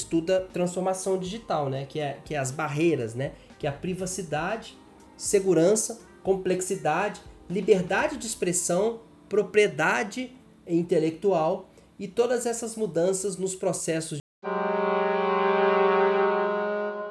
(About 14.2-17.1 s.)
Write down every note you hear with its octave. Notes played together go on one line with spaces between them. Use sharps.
F#3 G#3 G4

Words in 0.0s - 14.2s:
estuda transformação digital, né, que é que é as barreiras, né, que é a privacidade, segurança, complexidade, liberdade de expressão, propriedade intelectual e todas essas mudanças nos processos